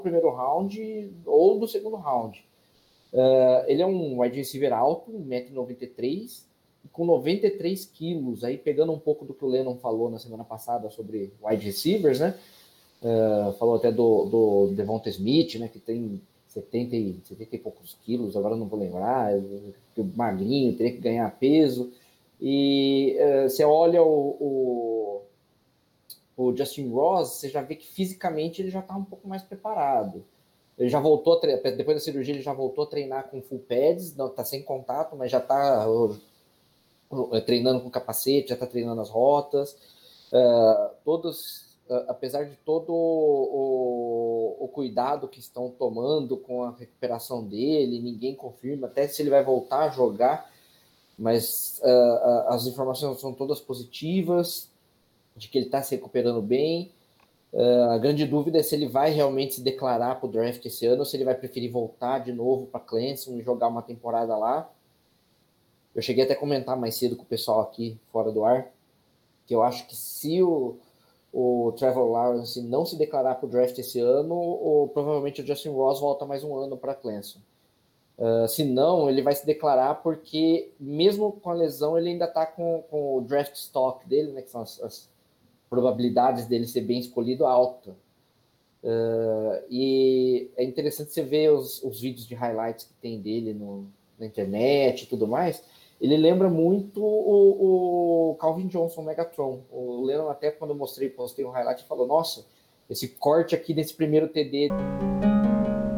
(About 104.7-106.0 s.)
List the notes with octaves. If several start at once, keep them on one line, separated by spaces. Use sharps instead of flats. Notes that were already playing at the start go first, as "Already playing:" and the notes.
Already playing: G3 B4 C#5
C#3
G3
G#3 D#5
A#2
G#3